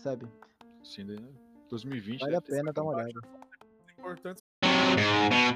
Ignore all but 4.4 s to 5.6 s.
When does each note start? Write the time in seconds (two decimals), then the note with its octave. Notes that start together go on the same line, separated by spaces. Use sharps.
4.63 C3 F#3
4.98 G#2
5.31 B2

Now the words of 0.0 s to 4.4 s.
sabe? Sim, né? 2020 vale a pena dar uma olhada. Importante,